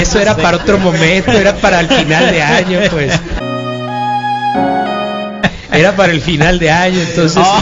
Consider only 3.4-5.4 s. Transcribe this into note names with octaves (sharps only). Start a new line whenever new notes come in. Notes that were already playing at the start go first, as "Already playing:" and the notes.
Already playing: B2 F#3 C#4 D#5
G#5
C#2 C#3 F#3 C#4 F#5
D#5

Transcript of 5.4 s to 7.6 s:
Era para el final de año, entonces